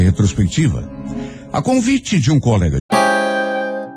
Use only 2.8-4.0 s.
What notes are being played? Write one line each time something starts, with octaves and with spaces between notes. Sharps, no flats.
G#3 C#4 E4 G4 C5 D#5 G5 G#5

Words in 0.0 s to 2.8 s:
retrospectiva, a convite de um colega